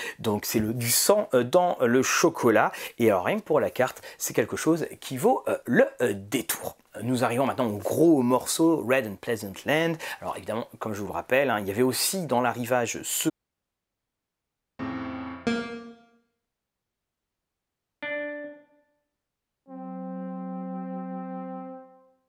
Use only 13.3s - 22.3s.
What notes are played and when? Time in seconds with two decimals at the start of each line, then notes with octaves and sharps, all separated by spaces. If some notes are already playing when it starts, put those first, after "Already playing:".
14.79 F2 A2 C#3 C4
15.47 A#3
18.03 D4
19.69 F#3 C4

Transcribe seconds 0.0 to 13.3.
Donc c'est du sang dans le chocolat et alors rien pour la carte, c'est quelque chose qui vaut le détour. Nous arrivons maintenant au gros morceau, Red and Pleasant Land. Alors évidemment, comme je vous le rappelle, hein, il y avait aussi dans l'arrivage ce